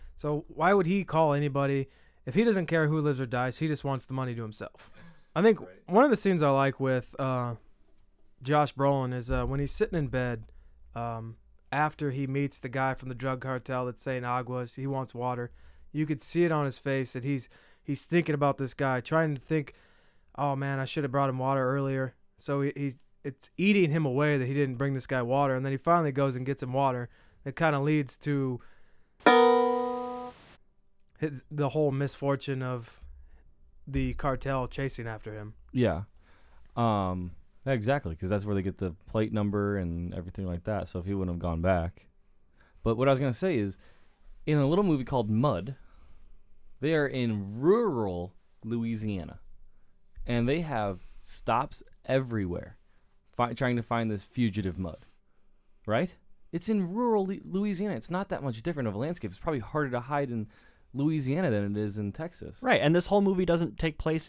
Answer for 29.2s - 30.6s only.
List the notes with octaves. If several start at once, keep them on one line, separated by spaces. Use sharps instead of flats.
B3 A#4